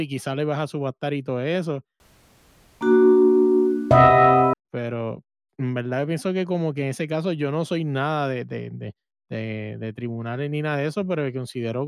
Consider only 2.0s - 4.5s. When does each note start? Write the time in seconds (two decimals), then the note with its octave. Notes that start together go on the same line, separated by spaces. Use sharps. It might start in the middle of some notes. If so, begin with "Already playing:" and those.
2.81 A#3 D4 F#4
3.91 C3 D#5 E5 F#5 B5 D#6